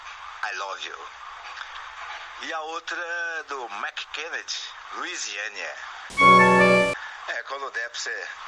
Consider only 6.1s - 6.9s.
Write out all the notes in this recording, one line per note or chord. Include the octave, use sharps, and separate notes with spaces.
E2 B2 F#3 C#4 C#6
A5
D5